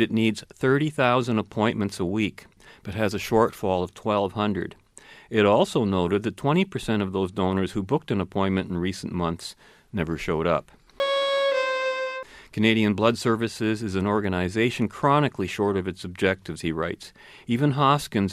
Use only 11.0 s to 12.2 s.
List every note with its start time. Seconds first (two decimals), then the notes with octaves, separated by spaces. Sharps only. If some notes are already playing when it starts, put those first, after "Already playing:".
Already playing: C#5
11.54 C5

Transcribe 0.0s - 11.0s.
it needs 30,000 appointments a week, but has a shortfall of 1,200. It also noted that 20% of those donors who booked an appointment in recent months never showed up.